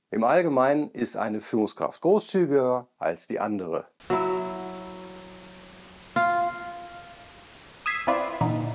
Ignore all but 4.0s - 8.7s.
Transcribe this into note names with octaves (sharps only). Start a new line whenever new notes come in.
F#3 E4
F4
D#6 E6 G#6 B6 C7
C4 E4 F4 B4 D5
A#2 D3 E3 D#4